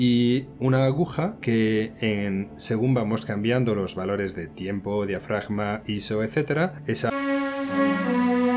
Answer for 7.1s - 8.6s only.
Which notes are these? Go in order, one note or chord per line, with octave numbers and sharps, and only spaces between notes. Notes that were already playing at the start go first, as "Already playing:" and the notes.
Already playing: C#4
G#2 F#3 C#4
B3